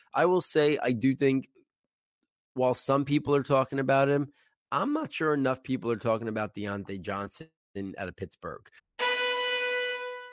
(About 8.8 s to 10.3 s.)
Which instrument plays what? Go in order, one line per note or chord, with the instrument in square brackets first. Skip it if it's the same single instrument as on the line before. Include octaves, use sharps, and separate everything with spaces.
[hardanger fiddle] B4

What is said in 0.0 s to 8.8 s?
I will say, I do think while some people are talking about him, I'm not sure enough people are talking about Diontae Johnson out of Pittsburgh.